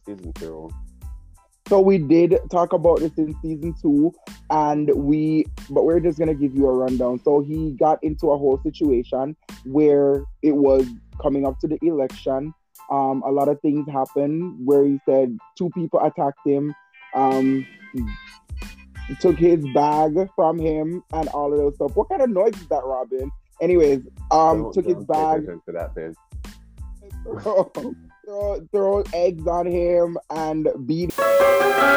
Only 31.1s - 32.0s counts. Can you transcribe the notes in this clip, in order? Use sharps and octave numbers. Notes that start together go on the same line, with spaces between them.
C#5 E5
G4 C5
G4 G5
C#4 E5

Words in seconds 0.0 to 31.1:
season two. So we did talk about this in season two, and we, but we're just gonna give you a rundown. So he got into a whole situation where it was coming up to the election. Um, a lot of things happened where he said two people attacked him, um, took his bag from him, and all of those stuff. What kind of noise is that, Robin? Anyways, um, Don't- took his don't pay bag that throw, throw, throw eggs on him and beat